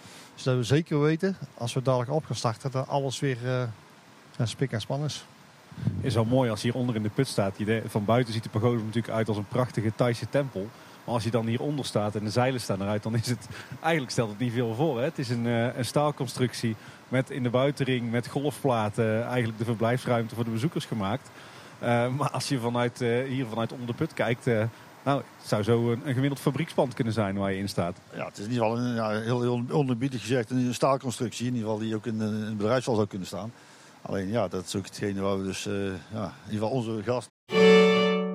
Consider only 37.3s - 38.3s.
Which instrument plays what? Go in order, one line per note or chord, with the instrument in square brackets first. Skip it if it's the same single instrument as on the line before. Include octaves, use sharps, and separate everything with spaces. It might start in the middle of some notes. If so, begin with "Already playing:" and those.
[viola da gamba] F#3 A4 D5